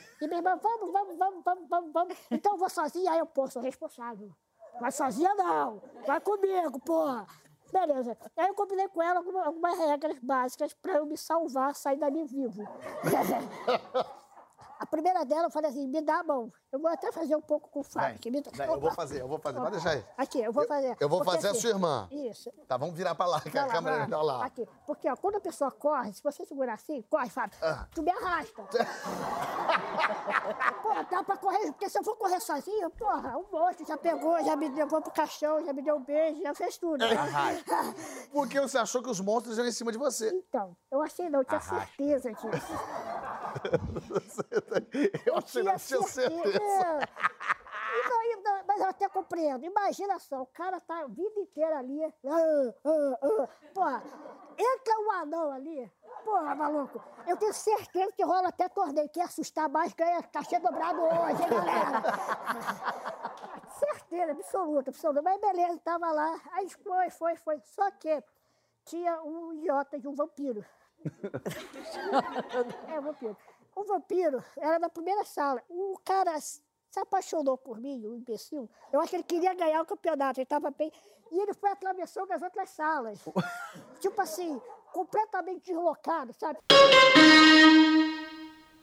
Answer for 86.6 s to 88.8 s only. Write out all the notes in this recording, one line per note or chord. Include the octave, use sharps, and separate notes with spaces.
C#5
C5
D#4